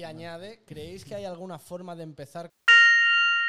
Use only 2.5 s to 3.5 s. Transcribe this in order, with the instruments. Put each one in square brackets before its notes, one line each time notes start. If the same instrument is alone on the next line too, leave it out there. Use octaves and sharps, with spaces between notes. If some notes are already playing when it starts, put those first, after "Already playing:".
[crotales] F6 A#6 F7